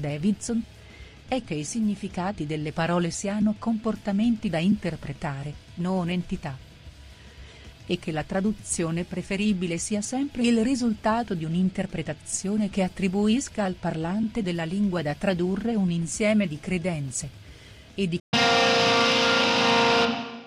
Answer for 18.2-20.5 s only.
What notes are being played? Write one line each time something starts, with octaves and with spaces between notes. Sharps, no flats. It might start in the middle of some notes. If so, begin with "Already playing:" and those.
A#3 C4